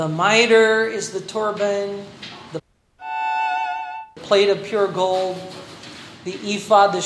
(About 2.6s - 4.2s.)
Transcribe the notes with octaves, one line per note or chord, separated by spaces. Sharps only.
F#5 A5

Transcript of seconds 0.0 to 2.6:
mitre is the turban, the